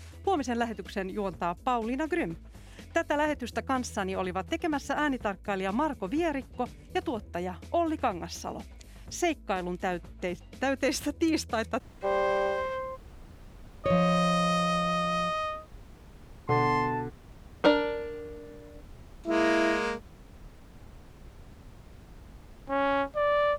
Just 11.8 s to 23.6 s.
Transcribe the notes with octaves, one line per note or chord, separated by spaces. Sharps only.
G3 C5
F3 C#5 D#5
B2 D3 A5 C6
D4 A#4 D5
G#3 A#3 E4
C#4
D5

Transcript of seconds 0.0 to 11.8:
Huomisen lähetyksen juontaa Pauliina Grym. Tätä lähetystä kanssani olivat tekemässä äänitarkkailija Marko Vierikko ja tuottaja Olli Kangassalo. Seikkailun täyteistä tiistaita